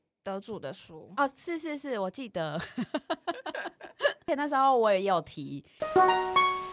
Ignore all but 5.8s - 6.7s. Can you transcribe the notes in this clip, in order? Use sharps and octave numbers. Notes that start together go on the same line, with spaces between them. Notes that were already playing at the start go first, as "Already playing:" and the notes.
D#5
F#4
A#5
C#6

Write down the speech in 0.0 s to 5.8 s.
得主的书哦，是是是，我记得。那时候我也有提，